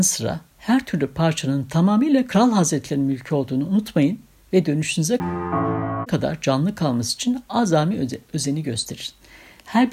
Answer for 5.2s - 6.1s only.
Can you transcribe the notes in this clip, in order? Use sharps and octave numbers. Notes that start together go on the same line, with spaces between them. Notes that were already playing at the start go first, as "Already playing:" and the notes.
Already playing: F2 F3
A1 A2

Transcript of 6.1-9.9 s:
kadar canlı kalması için azami öze özeni gösterin. Her